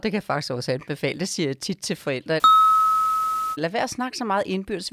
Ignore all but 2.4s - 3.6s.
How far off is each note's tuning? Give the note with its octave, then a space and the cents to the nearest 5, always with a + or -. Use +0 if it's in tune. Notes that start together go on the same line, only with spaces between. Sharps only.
E6 -40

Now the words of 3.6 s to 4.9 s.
Lad være at snakke så meget indbyrdes.